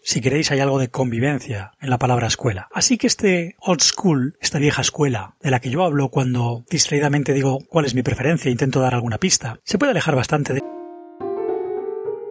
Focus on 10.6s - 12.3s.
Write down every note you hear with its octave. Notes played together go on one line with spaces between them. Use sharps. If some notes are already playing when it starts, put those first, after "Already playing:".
Already playing: D#4 F4
F4 G4
A4
F#4 G#4
G#4
G4 A4
G#4 A#4